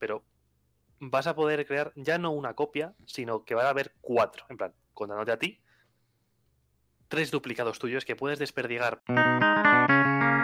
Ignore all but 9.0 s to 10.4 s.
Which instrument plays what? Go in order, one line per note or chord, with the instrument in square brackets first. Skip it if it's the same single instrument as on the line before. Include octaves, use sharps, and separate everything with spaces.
[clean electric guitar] B2
D#4
B2
G#3 D#4
G#3
D4
B2
C#3 C#4
C#3
A#3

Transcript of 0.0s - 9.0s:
pero vas a poder crear ya no una copia, sino que va a haber cuatro. En plan, contándote a ti, tres duplicados tuyos que puedes desperdigar